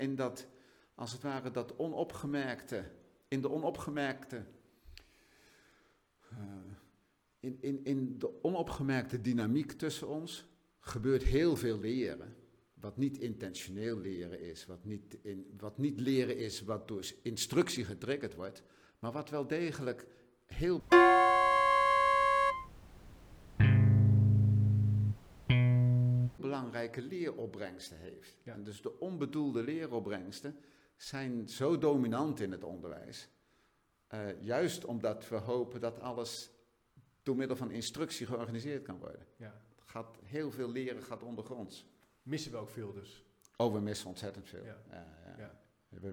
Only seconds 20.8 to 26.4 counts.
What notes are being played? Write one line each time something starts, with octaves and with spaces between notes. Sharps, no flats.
F4 C#5 F#5 C6
G#2 C3
B2